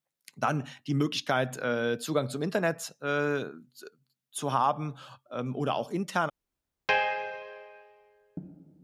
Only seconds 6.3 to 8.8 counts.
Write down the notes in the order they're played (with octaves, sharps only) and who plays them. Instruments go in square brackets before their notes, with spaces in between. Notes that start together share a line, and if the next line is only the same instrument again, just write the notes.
[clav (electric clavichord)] G#4 C5 D#5 G5 G#5